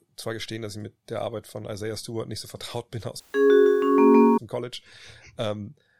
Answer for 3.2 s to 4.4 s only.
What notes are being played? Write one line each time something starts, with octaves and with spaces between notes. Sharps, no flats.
C#4 G#4
F#4
F#4
C#4
A#3
A#3